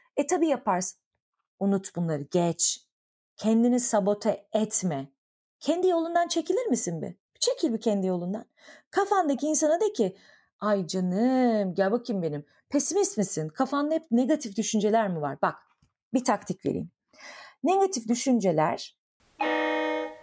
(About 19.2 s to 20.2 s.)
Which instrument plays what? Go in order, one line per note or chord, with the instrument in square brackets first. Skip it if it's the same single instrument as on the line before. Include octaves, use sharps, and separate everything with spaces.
[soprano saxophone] D#4 [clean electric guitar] B4 D5 G#5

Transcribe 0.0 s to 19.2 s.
E tabii yaparsın. Unut bunları. Geç. Kendini sabote etme. Kendi yolundan çekilir misin bir? Çekil bir kendi yolundan. Kafandaki insana de ki ay canım gel bakayım benim. Pesimist misin? Kafanda hep negatif düşünceler mi var? Bak bir taktik vereyim. Negatif düşünceler